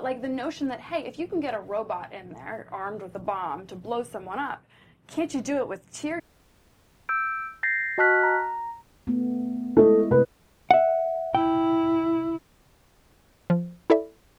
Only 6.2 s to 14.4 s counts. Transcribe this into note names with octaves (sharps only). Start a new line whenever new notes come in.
E6 G6 D7
G6 A6 A#6 C7
F#4 D#5 A5 F6 F#6 B6
A#5
A3 B3
G#3 A3 E4 D#5
C3 A3 C4 B4
E5 F#5
E4 G5
F3
E4 A4 D5 E5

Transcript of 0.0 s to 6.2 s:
like the notion that hey, if you can get a robot in there armed with a bomb to blow someone up, can't you do it with tear